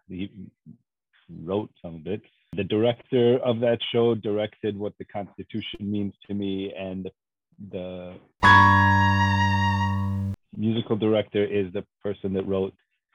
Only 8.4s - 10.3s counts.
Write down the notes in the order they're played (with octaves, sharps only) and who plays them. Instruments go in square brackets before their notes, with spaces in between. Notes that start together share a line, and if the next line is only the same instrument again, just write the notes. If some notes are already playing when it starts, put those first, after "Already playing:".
[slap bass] G2 [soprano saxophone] A#5 [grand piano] B5 C#6 G#6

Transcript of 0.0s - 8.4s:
He wrote some of it. The director of that show directed what the Constitution means to me, and the